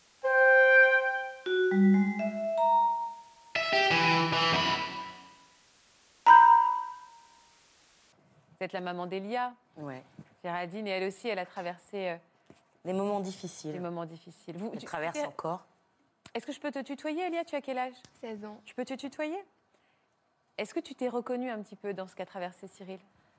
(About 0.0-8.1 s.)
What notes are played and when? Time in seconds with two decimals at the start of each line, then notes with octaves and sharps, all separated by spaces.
0.25 C5 G5
1.46 F#4
1.71 G3
1.94 G#3
2.19 E5
2.58 A#5
3.56 E5
3.73 G4
3.91 E3
4.33 E3
4.53 F#2 B5
6.26 A#5 B5 G6